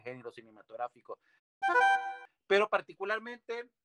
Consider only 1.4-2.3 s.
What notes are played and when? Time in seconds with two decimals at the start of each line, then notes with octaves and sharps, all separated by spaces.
1.63 G5
1.68 F4
1.74 B4
1.80 G5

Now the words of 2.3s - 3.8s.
Pero particularmente